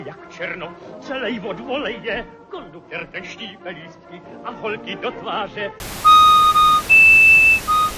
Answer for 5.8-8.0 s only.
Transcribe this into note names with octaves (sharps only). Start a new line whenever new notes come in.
D#6
D#6
E7
D#6